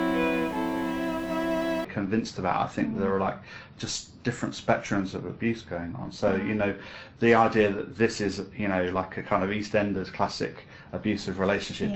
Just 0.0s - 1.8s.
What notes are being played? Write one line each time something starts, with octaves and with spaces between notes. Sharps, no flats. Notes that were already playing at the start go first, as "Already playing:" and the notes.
Already playing: F#3 C4 E4
B4
F#3 C4 E4 A4
E5
F#3 C4 E4 E5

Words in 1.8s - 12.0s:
convinced about. I think there are like just different spectrums of abuse going on. So you know, the idea that this is you know like a kind of EastEnders classic abusive relationship